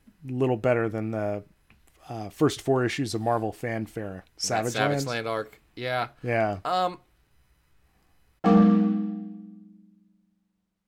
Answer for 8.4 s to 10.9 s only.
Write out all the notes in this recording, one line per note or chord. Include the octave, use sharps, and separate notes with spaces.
F#3 G#3 B3 D#4 A#4 D6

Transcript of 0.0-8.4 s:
little better than the uh, first four issues of Marvel Fanfare. Savage, Savage Lands? Land arc. Yeah. Yeah. Um,